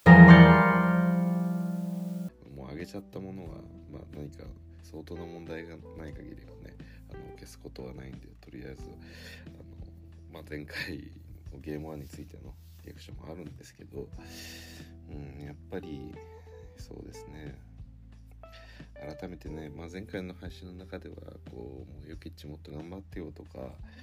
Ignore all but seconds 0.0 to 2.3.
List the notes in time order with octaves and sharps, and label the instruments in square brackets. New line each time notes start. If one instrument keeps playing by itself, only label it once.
[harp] E2 F3 G3 G#3 A#4 A#6
D5 C6 F6 G6 A6 C#7